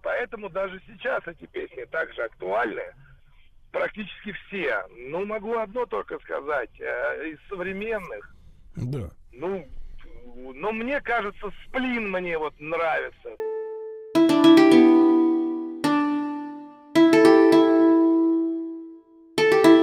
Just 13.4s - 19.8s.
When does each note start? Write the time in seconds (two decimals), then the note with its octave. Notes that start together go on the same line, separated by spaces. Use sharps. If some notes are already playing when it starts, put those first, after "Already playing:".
Already playing: A4
14.15 E4
14.29 D4
14.44 E4
14.57 G4
14.71 B3
15.84 D4
16.95 E4
17.13 A4
17.25 G4
17.52 E4
19.38 A4
19.52 G4
19.64 E4